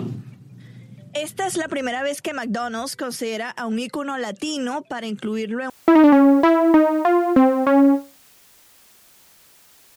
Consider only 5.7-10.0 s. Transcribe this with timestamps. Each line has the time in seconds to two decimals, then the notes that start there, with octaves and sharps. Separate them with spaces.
5.88 E4
5.95 D#4
6.04 D4
6.12 C#4
6.43 E4
6.74 D#4
7.05 F4
7.36 C4
7.67 C#4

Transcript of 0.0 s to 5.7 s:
¿no? Esta es la primera vez que McDonald's considera a un ícono latino para incluirlo en